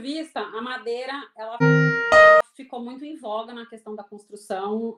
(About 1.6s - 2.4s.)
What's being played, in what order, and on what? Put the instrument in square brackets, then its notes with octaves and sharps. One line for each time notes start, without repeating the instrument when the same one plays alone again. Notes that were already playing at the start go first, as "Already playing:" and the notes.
Already playing: [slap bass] D#3 C4 [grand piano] A#4
[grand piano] D#5